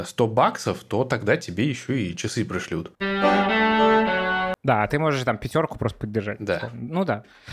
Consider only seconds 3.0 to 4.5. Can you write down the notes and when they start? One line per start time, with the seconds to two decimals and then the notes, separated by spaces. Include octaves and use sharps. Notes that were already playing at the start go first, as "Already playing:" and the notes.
Already playing: G3
3.21 F#3 B3 D4 G4
3.49 A3
3.78 D3 G3 D4 A4
4.07 F#3